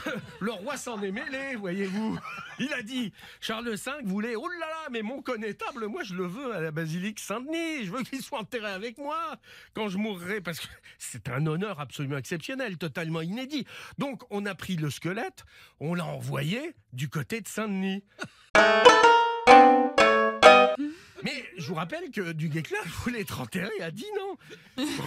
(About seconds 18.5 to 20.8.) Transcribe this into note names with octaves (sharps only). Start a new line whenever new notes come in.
G#3 A3
A4 B4
A#4
B3 C4 D4
A3 C#5
G3 B3 D#5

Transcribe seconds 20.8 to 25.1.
Mais je vous rappelle que du Guesclin voulait être enterré à Dinan.